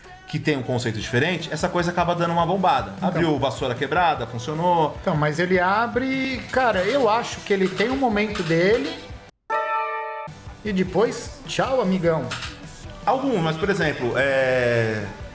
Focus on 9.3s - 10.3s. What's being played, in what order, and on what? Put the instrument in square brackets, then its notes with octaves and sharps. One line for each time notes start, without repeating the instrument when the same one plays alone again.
[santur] A4 D5 D#5